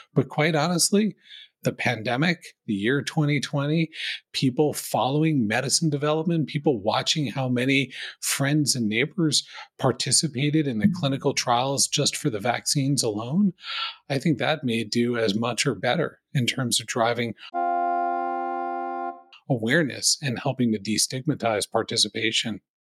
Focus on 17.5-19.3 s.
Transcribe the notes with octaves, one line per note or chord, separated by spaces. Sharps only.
C4 F4 F5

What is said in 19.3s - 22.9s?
awareness and helping to destigmatize participation.